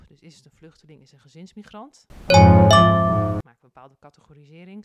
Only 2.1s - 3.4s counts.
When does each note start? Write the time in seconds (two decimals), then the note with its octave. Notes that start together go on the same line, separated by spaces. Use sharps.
2.30 F2 G#2 F3 C#5 G#5
2.71 E5 D6
3.06 G#2